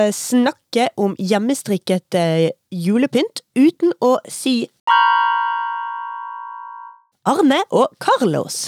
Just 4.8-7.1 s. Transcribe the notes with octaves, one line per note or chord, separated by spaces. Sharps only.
A#5 B5 C#6 F6 G6